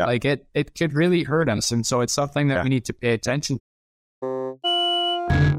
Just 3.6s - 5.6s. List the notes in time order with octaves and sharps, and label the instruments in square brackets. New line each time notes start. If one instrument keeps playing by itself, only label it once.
[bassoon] C3
[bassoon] F4 [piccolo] F#7
[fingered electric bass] F1 [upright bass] D3 D#3 [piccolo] G#6